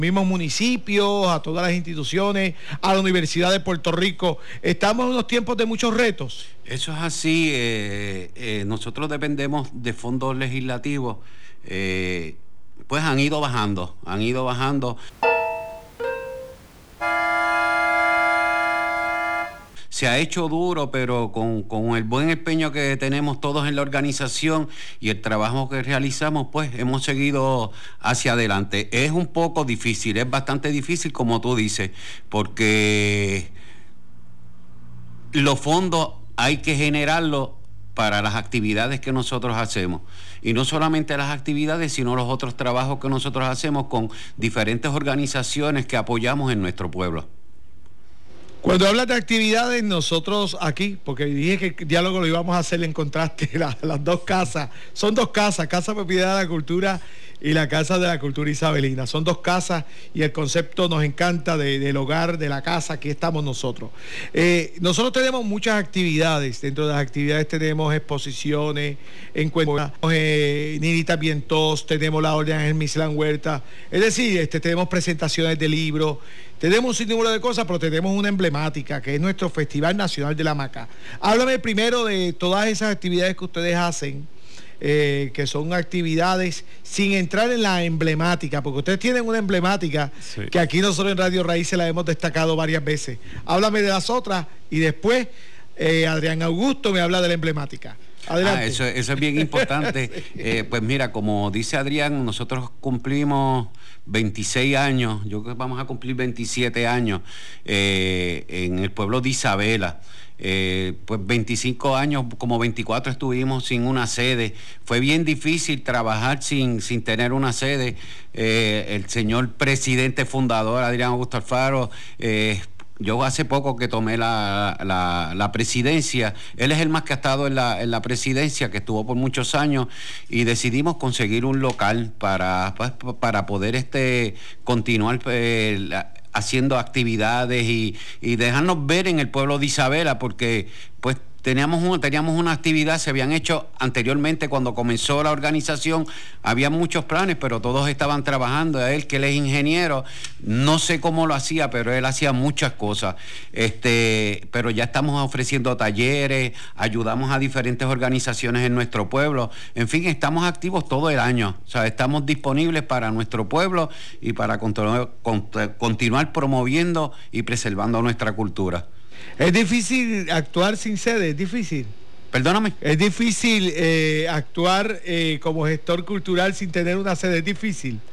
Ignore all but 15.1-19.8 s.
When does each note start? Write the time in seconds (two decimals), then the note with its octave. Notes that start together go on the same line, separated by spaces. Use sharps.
15.23 A#4 E5 A5
16.00 A#4 C5
17.01 E4 D5 F5 G#5